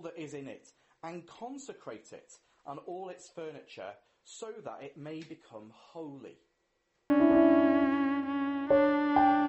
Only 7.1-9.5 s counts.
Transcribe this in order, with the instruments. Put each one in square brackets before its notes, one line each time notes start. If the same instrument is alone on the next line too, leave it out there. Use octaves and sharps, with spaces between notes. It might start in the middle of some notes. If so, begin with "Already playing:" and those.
Already playing: [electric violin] C#4 [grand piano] D4
[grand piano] E4
D4
E4
[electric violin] C#4
[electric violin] D4 [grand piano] C#5
[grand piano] G5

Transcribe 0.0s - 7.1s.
that is in it and consecrate it and all its furniture so that it may become holy.